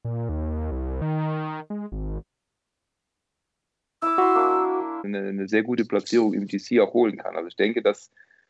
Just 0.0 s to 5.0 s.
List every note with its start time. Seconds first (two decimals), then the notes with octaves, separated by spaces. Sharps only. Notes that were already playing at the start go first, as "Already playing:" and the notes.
0.05 A#2
0.29 D#2
0.72 C2
1.02 D#3
1.70 G#3
1.92 G#1
4.02 E4 D6 E6
4.18 E4 F#4 C6
4.35 A#3 D4